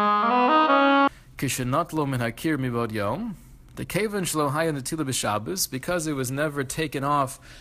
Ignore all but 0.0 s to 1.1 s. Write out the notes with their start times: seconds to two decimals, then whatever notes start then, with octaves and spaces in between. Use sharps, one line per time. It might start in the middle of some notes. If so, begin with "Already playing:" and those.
Already playing: G#3
0.23 A#3
0.30 B3
0.49 D#4
0.68 C#4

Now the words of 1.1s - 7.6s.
kishenat lo min hakir mibod yom, the kavan shlo hayan netila b'Shabbos, because it was never taken off